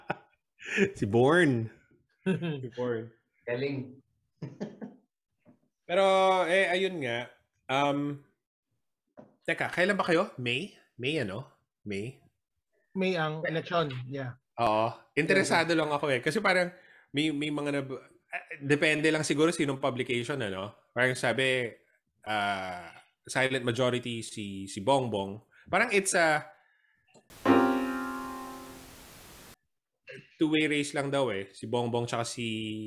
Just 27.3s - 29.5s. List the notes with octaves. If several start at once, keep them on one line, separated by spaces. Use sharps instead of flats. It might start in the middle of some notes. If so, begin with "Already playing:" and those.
C4 C#4 F4 G4 A#4